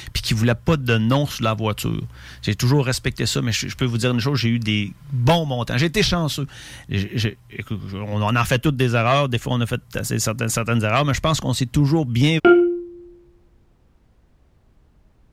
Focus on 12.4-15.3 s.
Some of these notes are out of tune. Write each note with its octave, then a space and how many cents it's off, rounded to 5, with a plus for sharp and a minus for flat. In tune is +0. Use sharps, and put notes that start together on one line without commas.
F4 -5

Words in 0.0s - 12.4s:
puis qui voulaient pas de nom sur la voiture. J'ai toujours respecté ça, mais je, peux vous dire une chose, j'ai eu des bons montants. J'ai été chanceux. On en a fait toutes des erreurs. Des fois, on a fait certaines, certaines erreurs, mais je pense qu'on s'est toujours bien